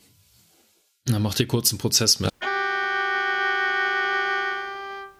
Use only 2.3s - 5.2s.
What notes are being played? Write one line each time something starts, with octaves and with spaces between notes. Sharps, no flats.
F#4 G4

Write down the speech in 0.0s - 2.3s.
Dann mach dir kurz einen Prozess mit.